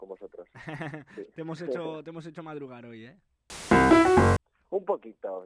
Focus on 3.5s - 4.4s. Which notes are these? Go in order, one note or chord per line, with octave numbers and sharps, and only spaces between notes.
C2
E4
F#4
F#1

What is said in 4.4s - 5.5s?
Un poquito.